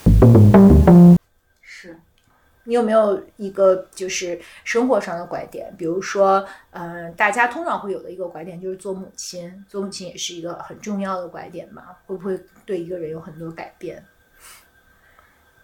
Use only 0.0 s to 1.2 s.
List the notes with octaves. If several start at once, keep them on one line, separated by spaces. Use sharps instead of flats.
G#1
A#2
G#2
G3
D2
F3